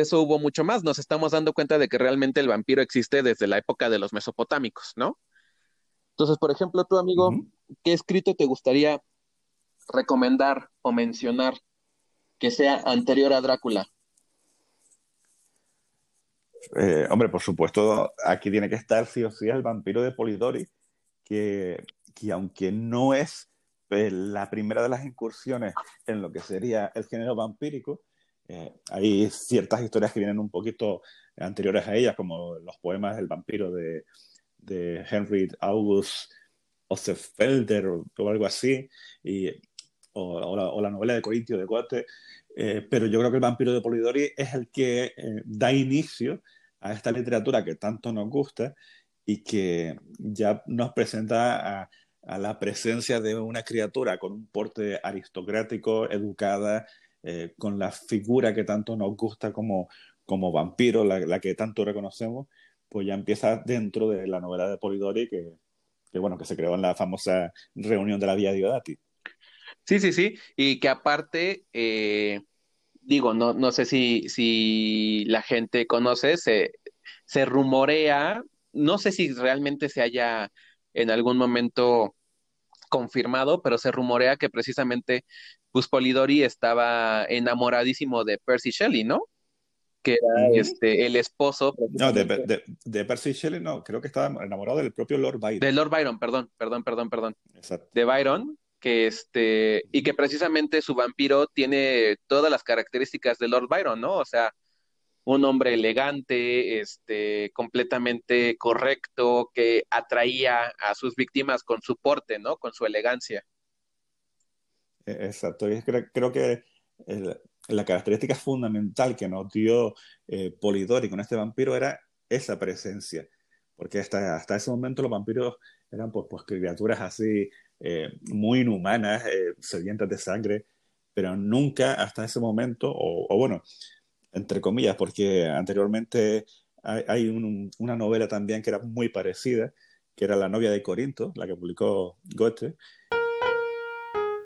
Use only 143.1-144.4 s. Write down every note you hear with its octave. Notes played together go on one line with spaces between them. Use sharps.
A#4
B4
A#4
G#4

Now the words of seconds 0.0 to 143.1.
eso hubo mucho más. Nos estamos dando cuenta de que realmente el vampiro existe desde la época de los mesopotámicos, ¿no? Entonces, por ejemplo, tu amigo, ¿qué escrito te gustaría recomendar o mencionar que sea anterior a Drácula? Eh, hombre, por supuesto, aquí tiene que estar sí o sí el vampiro de Polidori, que, que aunque no es eh, la primera de las incursiones en lo que sería el género vampírico, eh, hay ciertas historias que vienen un poquito anteriores a ellas, como los poemas del vampiro de, de Henry August Osterfelder o, o algo así, y, o, o, la, novela de Corintio de Goethe, eh, pero yo creo que el vampiro de Polidori es el que eh, da inicio a esta literatura que tanto nos gusta y que ya nos presenta a, la presencia de una criatura con un porte aristocrático, educada, eh, con la figura que tanto nos gusta como, como vampiro, la, que tanto reconocemos, pues ya empieza dentro de la novela de Polidori que, bueno, que se creó en la famosa reunión de la Vía Diodati. Sí, sí, sí, y que aparte, eh, digo, no, no sé si, si la gente conoce, se, se rumorea, no sé si realmente se haya en algún momento confirmado, pero se rumorea que precisamente pues Polidori estaba enamoradísimo de Percy Shelley, ¿no? Que era este el esposo. No, de, de, Percy Shelley no, creo que estaba enamorado del propio Lord Byron. De Lord Byron, perdón, perdón, perdón, perdón. Exacto. De Byron, que este, y que precisamente su vampiro tiene todas las características de Lord Byron, ¿no? O sea, un hombre elegante, este, completamente correcto, que atraía a sus víctimas con su porte, ¿no? Con su elegancia. E-, exacto, y creo, creo que la característica fundamental que nos dio eh, Polidori con este vampiro era esa presencia, porque hasta, hasta ese momento los vampiros eran pues, pues criaturas así eh, muy inhumanas, eh, sedientas de sangre, pero nunca hasta ese momento, o, bueno, entre comillas, porque anteriormente hay, una novela también que era muy parecida, que era La novia de Corinto, la que publicó Goethe,